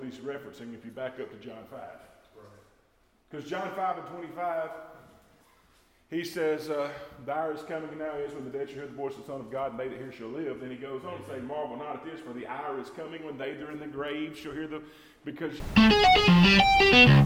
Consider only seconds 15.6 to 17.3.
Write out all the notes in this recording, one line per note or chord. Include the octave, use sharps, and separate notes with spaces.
A3
G#4
F#5
G#4
F3
G3
G5
G4
B3
C#2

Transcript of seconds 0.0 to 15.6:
he's referencing, if you back up to John 5. Because John 5 and 25, he says, uh, The hour is coming and now is when the dead shall hear the voice of the Son of God, and they that hear shall live. Then he goes on to say, Marvel not at this, for the hour is coming when they that are in the grave shall hear the. Because